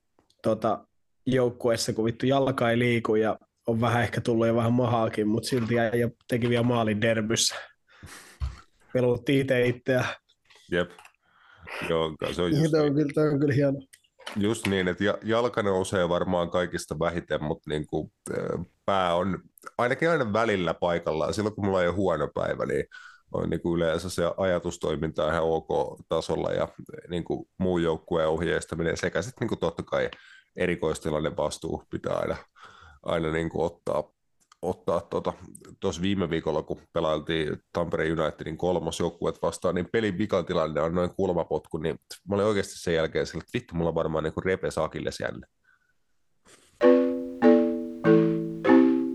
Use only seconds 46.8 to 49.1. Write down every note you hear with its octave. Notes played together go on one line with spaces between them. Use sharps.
C4 F4 B4 D5
B3 E4 A4 D5
E3 A3 E4 A4
C4 E4 G4 C5